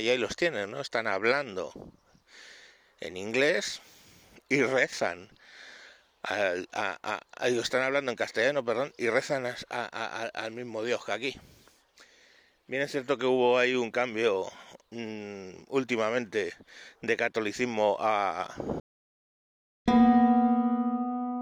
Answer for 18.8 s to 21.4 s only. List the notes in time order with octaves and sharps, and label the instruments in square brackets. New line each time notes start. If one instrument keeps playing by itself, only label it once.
[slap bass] A#3 [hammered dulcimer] B3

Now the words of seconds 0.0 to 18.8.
y ahí los tienen, ¿no? Están hablando en inglés y rezan. están hablando en castellano, perdón, y rezan al mismo Dios que aquí. Bien es cierto que hubo ahí un cambio mm, últimamente de catolicismo a,